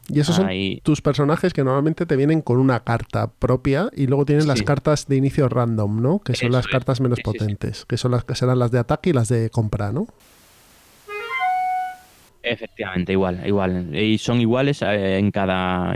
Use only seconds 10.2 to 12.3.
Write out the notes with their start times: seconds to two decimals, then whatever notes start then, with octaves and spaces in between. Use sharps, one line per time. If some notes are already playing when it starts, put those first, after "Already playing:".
11.08 G#4
11.19 A#4
11.29 C6
11.40 F#5